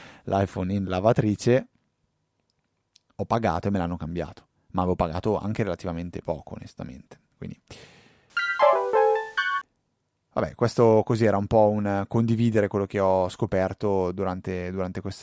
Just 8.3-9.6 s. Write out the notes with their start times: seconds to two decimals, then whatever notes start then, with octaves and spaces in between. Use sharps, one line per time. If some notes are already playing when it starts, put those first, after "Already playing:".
8.37 F6 G6 B6
8.59 C#5 D5 E5 G#5 A5 C6
8.73 G4 B4
8.93 A4 C5 G#5
9.15 A5
9.37 C#6 F#6 G6 A6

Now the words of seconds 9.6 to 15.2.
Vabbè, questo così era un po' un condividere quello che ho scoperto durante, durante questa